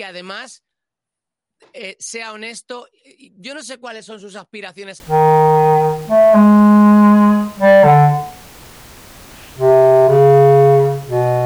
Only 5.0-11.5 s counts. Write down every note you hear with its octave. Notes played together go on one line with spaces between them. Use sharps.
D#3
A3
G#3
G3
D3
C3
C#3
B2